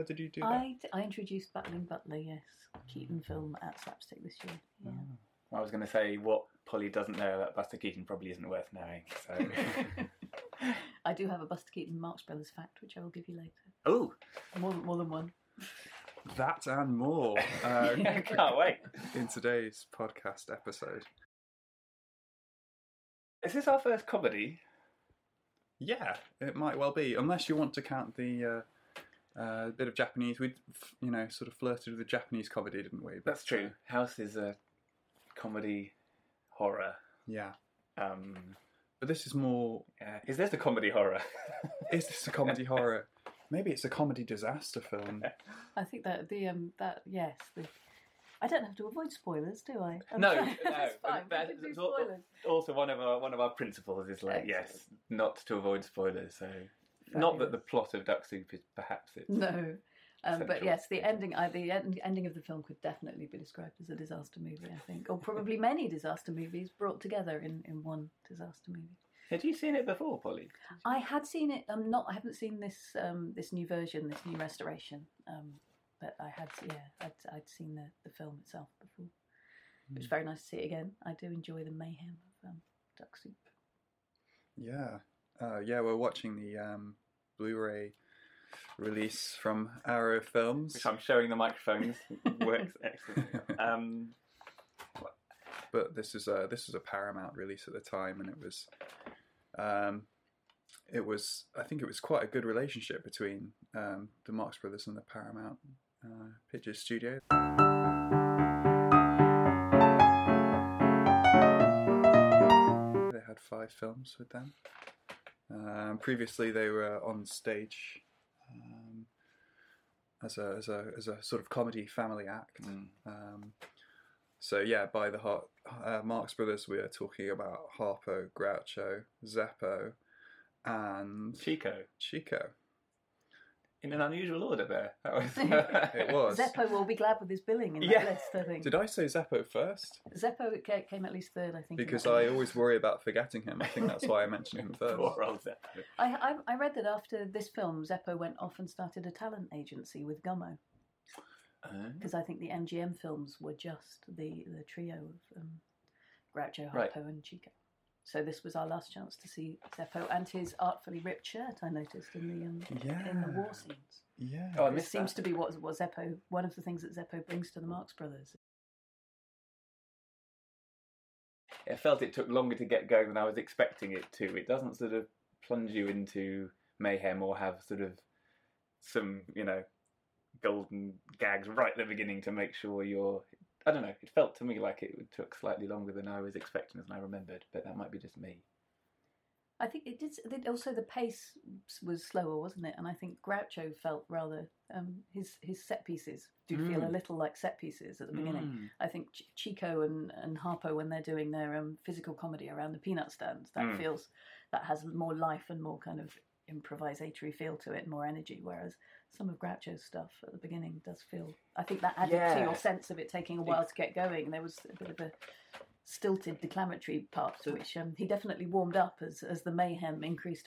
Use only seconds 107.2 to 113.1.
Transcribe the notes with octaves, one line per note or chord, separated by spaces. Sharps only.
D2 E6
D3 G3 E6
D2
D3 G3
D2
D3 G3
D2 D#6
D3 G3
F#2
C#3 F#3 A3
A5
F#2 G#5
C#3 F#3 A3
F#2
C#3 F#3 A3
F#2 G5
F#5
C#3 F#3 A3
D#5
A#2 E5
G3 A#3
E5
A#2 D#5
E5
G3 A#3
A#5
A#2
G3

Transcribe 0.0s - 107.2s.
Did you do that? I, I introduced Battling Butler, yes, Keaton film at Slapstick this year. Yeah. I was going to say what Polly doesn't know about Buster Keaton probably isn't worth knowing. So, I do have a Buster Keaton Marx Brothers fact, which I will give you later. oh, More, more than one. That and more uh, I can't wait. in today's podcast episode. Is this our first comedy? Yeah, it might well be, unless you want to count the uh, uh, bit of Japanese. We, you know, sort of flirted with the Japanese comedy, didn't we? But, That's true. uh, House is a comedy horror. yeah, Um, but this is more. yeah. Is this a comedy horror? Is this a comedy horror? Maybe it's a comedy disaster film. I think that the um that yes the. I don't have to avoid spoilers, do I? I'm no, no. That's fine. That- we can do spoilers. also, one of our one of our principles is like yes, not to avoid spoilers. So, not that the plot of Duck Soup is perhaps it's No. Um, but yes, the ending, I, the end, ending of the film could definitely be described as a disaster movie. I think, or probably many disaster movies brought together in, in one disaster movie. Had you seen it before, Polly? I had seen it. I'm not. I haven't seen this um, this new version, this new restoration. Um, but I had, yeah, I'd, I'd seen the, the film itself before. It was very nice to see it again. I do enjoy the mayhem of um, Duck Soup. Yeah, uh, yeah. We're watching the um, Blu-ray release from Arrow Films. which I'm showing the microphones works excellent. Um, but this is a this is a Paramount release at the time, and it was, um, it was I think it was quite a good relationship between um, the Marx Brothers and the Paramount uh, Pictures Studio.